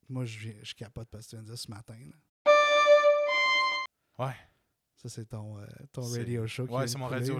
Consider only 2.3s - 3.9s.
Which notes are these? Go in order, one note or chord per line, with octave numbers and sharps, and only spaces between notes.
D5
C6